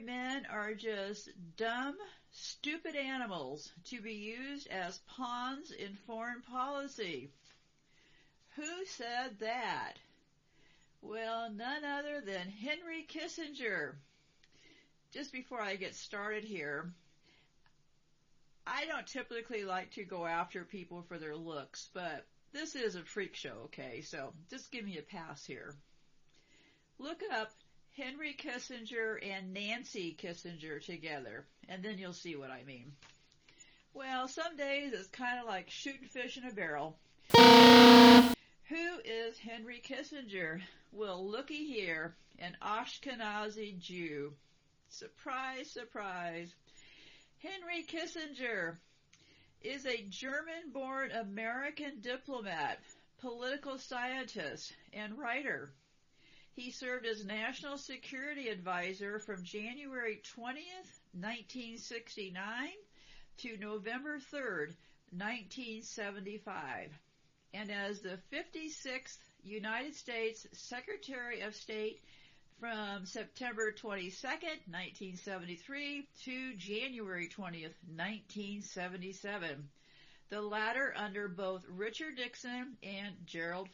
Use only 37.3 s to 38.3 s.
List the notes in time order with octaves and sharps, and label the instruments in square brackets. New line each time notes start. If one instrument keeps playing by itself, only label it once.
[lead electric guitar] B3 A#4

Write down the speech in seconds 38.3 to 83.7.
Who is Henry Kissinger? Well, looky here, an Ashkenazi Jew. Surprise, surprise. Henry Kissinger is a German-born American diplomat, political scientist, and writer. He served as National Security Advisor from January 20th, 1969 to November 3rd, 1975, and as the 56th United States Secretary of State from September 22nd, 1973 to January 20th, 1977. The latter under both Richard Nixon and Gerald